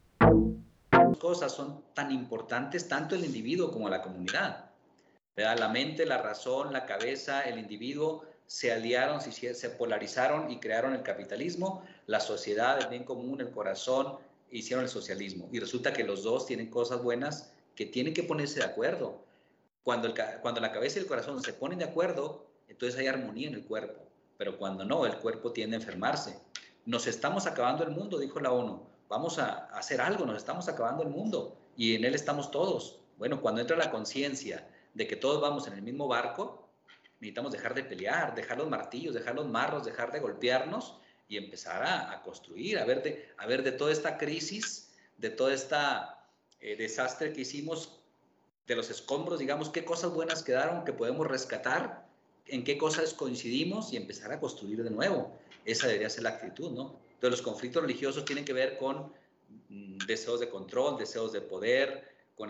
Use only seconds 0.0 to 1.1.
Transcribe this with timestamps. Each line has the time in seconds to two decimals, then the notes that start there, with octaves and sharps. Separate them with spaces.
0.21 A#1 A2 E3 A#3
0.93 C3 F3 A#3 F4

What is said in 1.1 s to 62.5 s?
cosas son tan importantes, tanto el individuo como la comunidad. La mente, la razón, la cabeza, el individuo se aliaron, se polarizaron y crearon el capitalismo, la sociedad, el bien común, el corazón, hicieron el socialismo. Y resulta que los dos tienen cosas buenas que tienen que ponerse de acuerdo. Cuando, el, cuando la cabeza y el corazón se ponen de acuerdo, entonces hay armonía en el cuerpo. Pero cuando no, el cuerpo tiende a enfermarse. Nos estamos acabando el mundo, dijo la ONU. Vamos a hacer algo, nos estamos acabando el mundo y en él estamos todos. Bueno, cuando entra la conciencia de que todos vamos en el mismo barco, necesitamos dejar de pelear, dejar los martillos, dejar los marros, dejar de golpearnos y empezar a, construir, a ver, de, toda esta crisis, de todo este desastre que hicimos, de los escombros, digamos, qué cosas buenas quedaron que podemos rescatar en qué cosas coincidimos y empezar a construir de nuevo. Esa debería ser la actitud, ¿no? Entonces los conflictos religiosos tienen que ver con mm, deseos de control, deseos de poder, con